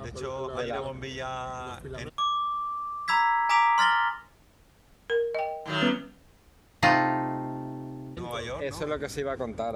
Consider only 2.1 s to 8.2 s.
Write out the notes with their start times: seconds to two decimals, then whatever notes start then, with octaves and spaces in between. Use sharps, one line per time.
2.18 D6
3.08 A#5 B5 E6 G#6 B6
3.49 G#5 A#5 D6 D#6 B6 F7
3.78 C6 F6 A6 A#6 G7
5.10 A#4
5.35 D#5 G5
5.66 A2 D#3 F#3
5.82 G3 B3 C#4 B4
6.82 C3 A3 D#4 F4